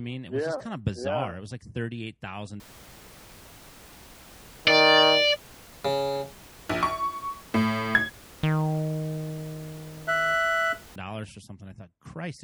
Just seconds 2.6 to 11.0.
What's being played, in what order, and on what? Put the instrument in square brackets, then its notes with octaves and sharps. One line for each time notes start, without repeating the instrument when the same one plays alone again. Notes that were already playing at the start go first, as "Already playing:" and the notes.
[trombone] D#3 [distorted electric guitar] D5
[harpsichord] C#3
[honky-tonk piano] A#1
C#6
A2
G#6
[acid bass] D#3
[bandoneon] E5 F#6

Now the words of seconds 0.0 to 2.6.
I mean? It was Yeah, just kind of bizarre. yeah. It was like thirty eight thousand